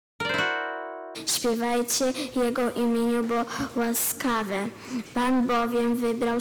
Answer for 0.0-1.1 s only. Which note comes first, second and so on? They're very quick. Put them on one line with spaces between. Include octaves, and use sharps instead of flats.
A#4 D5 C5 E4 F#4